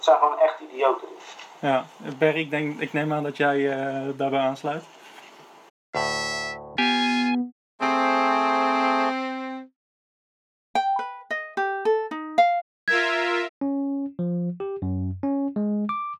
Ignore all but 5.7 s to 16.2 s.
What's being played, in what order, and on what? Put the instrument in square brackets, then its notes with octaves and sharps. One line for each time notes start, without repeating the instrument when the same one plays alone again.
[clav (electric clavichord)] D2 A2 [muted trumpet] E5
[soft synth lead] B3 [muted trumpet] F4 [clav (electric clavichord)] G4 [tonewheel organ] G#5
[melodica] A3 G#4 [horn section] C4
[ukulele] G5
B4
D#5
G4
A4
D#4
F5
[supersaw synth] F4 A#4 E5 [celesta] G#6
[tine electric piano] C#4
F3
G4
F#2
C#4
G#3
D6